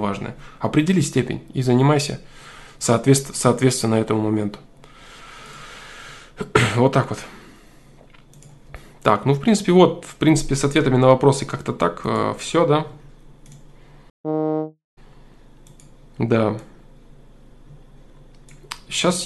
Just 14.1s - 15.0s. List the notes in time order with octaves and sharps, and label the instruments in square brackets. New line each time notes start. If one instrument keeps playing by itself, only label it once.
[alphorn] D#3